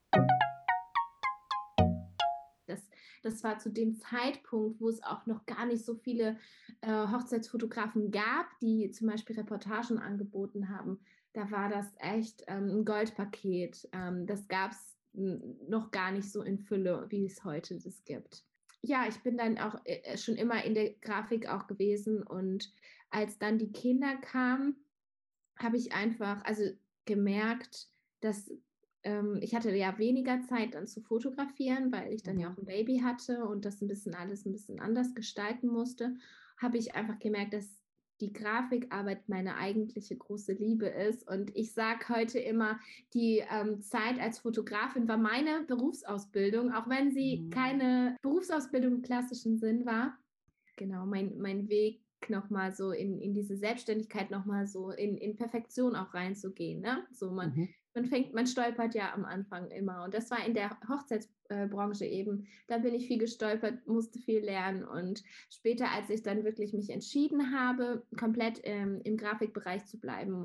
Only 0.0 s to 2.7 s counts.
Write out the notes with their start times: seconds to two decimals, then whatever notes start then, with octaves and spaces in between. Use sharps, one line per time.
0.13 C3 F#3 C#4 D#5 F#5
0.29 F#5
0.41 F5 G#5
0.68 F#5 A#5
0.95 A#5 C#6
1.23 G#5 C6
1.51 G#5 C6
1.78 F#2 F3 A#3 D#5 F#5
2.20 F5 G#5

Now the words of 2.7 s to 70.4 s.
Das, das war zu dem Zeitpunkt, wo es auch noch gar nicht so viele äh, Hochzeitsfotografen gab, die zum Beispiel Reportagen angeboten haben. Da war das echt ähm, ein Goldpaket. Ähm, das gab es noch gar nicht so in Fülle, wie es heute das gibt. Ja, ich bin dann auch äh, schon immer in der Grafik auch gewesen und als dann die Kinder kamen, habe ich einfach, also gemerkt, dass ähm, ich hatte ja weniger Zeit dann zu fotografieren, weil ich dann ja auch ein Baby hatte und das ein bisschen alles ein bisschen anders gestalten musste, habe ich einfach gemerkt, dass die Grafikarbeit meine eigentliche große Liebe ist. Und ich sage heute immer, die ähm, Zeit als Fotografin war meine Berufsausbildung, auch wenn sie mhm. keine Berufsausbildung im klassischen Sinn war. Genau, mein, mein Weg nochmal so in, in diese Selbstständigkeit nochmal so in, in Perfektion auch reinzugehen. Ne? So man, mhm. man fängt, man stolpert ja am Anfang immer. Und das war in der Hochzeitsbranche eben. Da bin ich viel gestolpert, musste viel lernen. Und später, als ich dann wirklich mich entschieden habe, komplett ähm, im Grafikbereich zu bleiben